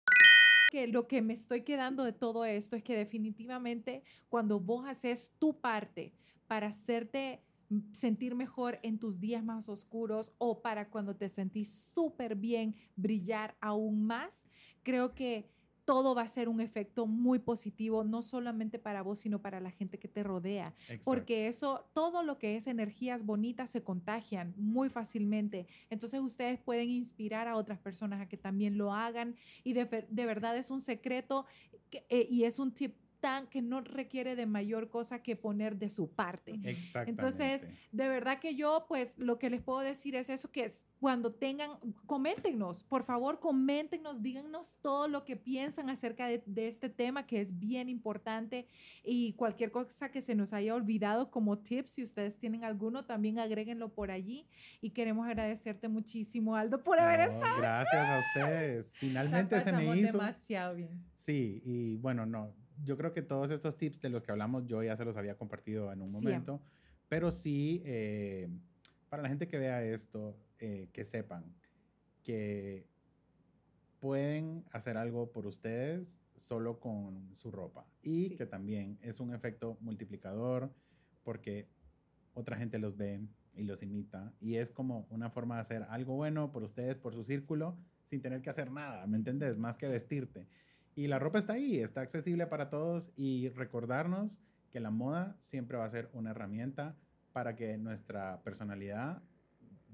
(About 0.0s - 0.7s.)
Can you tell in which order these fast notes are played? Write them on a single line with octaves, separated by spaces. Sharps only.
F#6 B6 D#7 A#6 G7